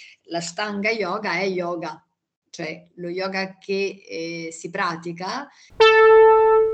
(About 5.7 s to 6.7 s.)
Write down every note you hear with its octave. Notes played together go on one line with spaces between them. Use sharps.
A4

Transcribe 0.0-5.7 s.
l'Ashtanga Yoga è yoga, cioè lo yoga che eh, si pratica,